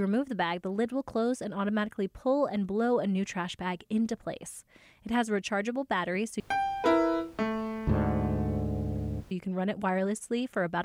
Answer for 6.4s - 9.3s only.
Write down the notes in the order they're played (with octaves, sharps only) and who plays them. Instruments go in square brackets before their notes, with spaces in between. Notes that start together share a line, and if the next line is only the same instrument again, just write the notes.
[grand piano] G5
E4 A#4 B4
A3
[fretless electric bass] D2 G#2 D3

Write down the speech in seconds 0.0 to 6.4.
remove the bag, the lid will close and automatically pull and blow a new trash bag into place. It has a rechargeable battery, so